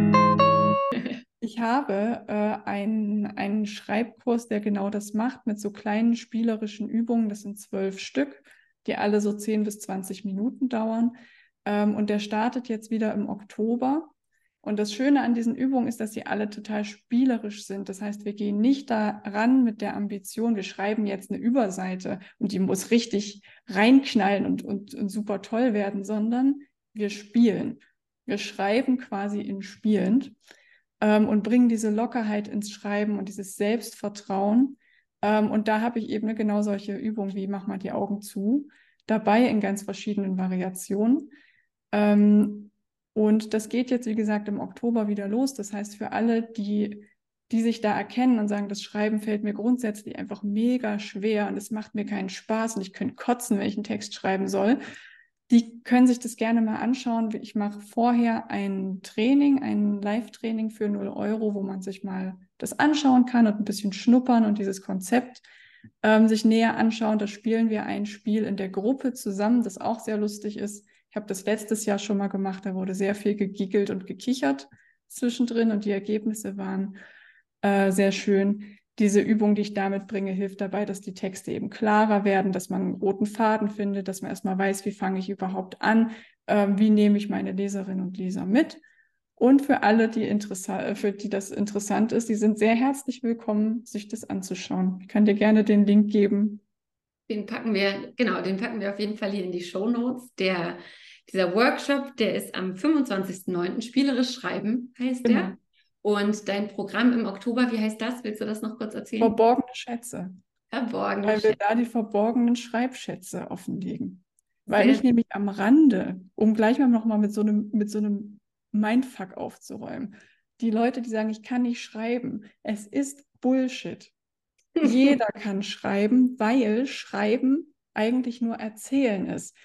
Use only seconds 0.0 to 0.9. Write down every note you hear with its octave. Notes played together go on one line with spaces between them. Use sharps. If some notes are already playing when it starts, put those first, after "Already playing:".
Already playing: G#2 E3 G#3
C5
C#5